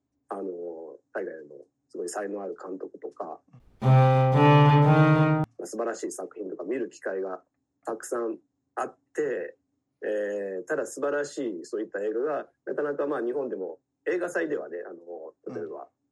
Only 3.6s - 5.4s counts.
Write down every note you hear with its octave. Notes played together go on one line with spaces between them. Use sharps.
C3
D3
D#3